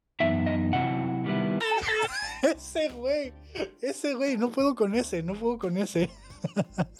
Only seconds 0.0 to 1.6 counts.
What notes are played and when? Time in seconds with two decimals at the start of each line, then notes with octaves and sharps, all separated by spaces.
0.20 F#2 E3 B3 D#4 E5
0.46 D#5
0.73 C3 F#3 C4 E4 F#5
1.25 D#3 G3 B3 E4